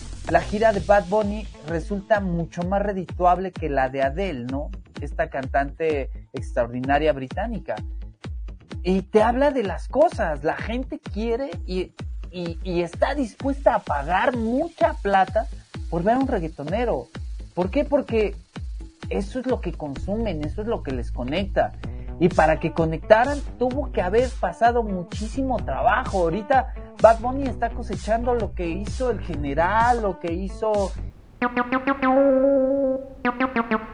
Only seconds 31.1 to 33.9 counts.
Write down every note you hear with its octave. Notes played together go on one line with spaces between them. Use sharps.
B3
B3
C4
C#4
C4
C#4
C4
C#4
C4
C#4
C4
B3
C4
A#3
A3